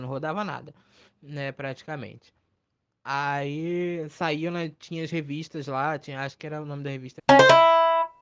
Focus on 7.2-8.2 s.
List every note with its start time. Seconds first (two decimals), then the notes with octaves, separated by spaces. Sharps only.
7.29 C#4
7.39 C5
7.49 E4